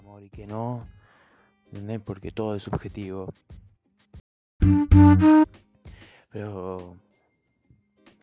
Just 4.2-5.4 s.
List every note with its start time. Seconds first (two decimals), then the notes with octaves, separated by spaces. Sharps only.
4.62 F#2 D4
4.91 F#2 D4
5.20 D#4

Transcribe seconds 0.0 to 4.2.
amor y qué no. ¿Entendés? Porque todo es subjetivo.